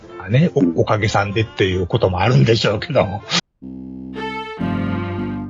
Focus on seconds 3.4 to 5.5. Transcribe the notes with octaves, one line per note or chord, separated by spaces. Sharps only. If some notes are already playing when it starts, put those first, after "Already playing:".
C2
A4
F1 G2 F3
G1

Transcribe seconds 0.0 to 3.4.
まあねお、おかげさんでっていうこともあるんでしょうけども、